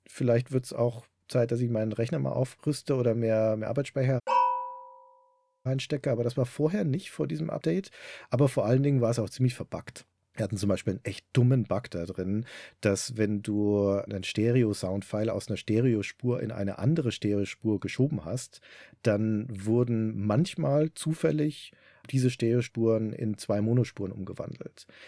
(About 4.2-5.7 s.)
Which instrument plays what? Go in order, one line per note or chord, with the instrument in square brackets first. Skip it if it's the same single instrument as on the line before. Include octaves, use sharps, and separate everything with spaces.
[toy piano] C5 G#5 A#5 B5 C#6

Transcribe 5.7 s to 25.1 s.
reinstecke, aber das war vorher nicht vor diesem Update. Aber vor allen Dingen war es auch ziemlich verbuggt. Wir hatten zum Beispiel einen echt dummen Bug da drin, dass wenn du einen Stereo-Sound-File aus einer Stereospur in eine andere Stereospur geschoben hast, dann wurden manchmal zufällig diese Stereospuren in zwei Monospuren umgewandelt.